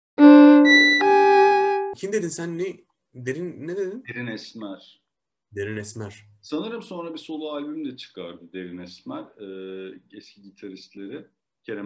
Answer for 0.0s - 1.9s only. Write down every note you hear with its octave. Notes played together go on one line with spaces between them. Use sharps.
D4 C5
B6
G4 G#5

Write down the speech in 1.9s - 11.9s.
Kim dedin sen ne? Derin ne dedin? Derin Esmer. Derin Esmer. Sanırım sonra bir solo albüm de çıkardı Derin Esmer. Ee, eski gitaristleri. Kerem